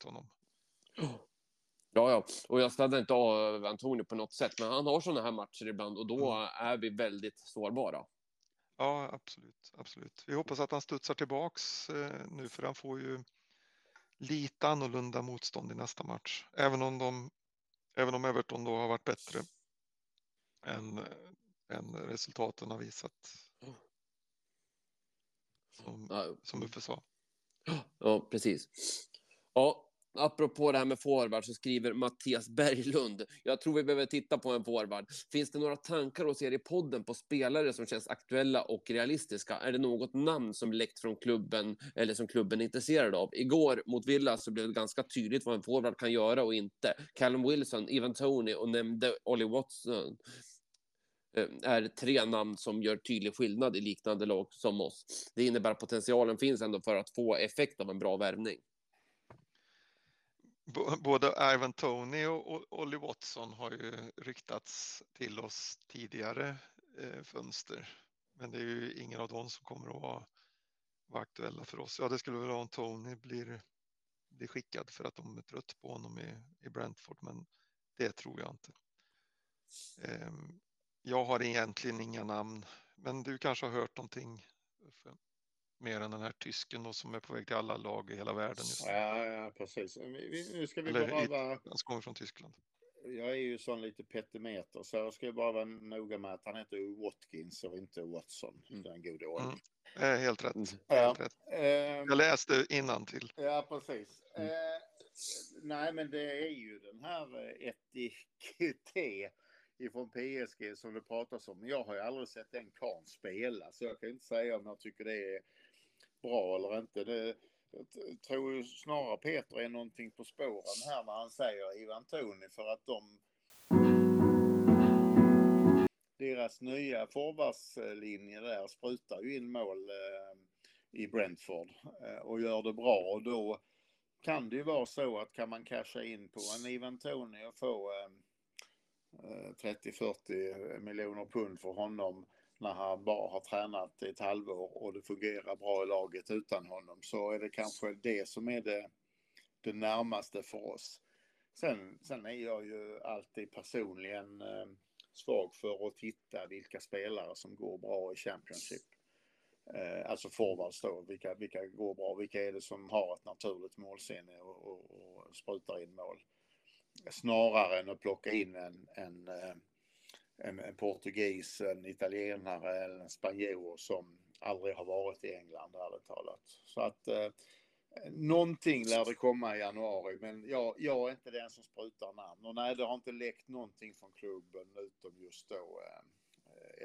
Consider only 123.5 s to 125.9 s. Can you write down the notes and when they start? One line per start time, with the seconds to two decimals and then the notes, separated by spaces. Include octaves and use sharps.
123.71 G#2 F#3 B3
124.19 G#2 F#3 B3
124.67 A2 F#3 B3
125.16 A2 F#3 B3
125.64 A2 F#3 C#4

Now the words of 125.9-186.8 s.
deras nya forwardslinje där sprutar ju in mål eh, i Brentford eh, och gör det bra och då kan det ju vara så att kan man casha in på en Ivan Toni och få eh, 30-40 miljoner pund för honom när han bara har tränat i ett halvår och det fungerar bra i laget utan honom så är det kanske det som är det, det närmaste för oss. Sen, sen är jag ju alltid personligen eh, svag för att titta vilka spelare som går bra i Championship. Eh, alltså forwards då, vilka, vilka går bra, vilka är det som har ett naturligt målsinne och, och, och sprutar in mål. Snarare än att plocka in en, en, eh, en, en portugis, en italienare eller en spanjor som aldrig har varit i England, ärligt talat. Så att eh, någonting lär det komma i januari, men jag, jag är inte den som sprutar namn. Och nej, det har inte läckt någonting från klubben utom just då eh,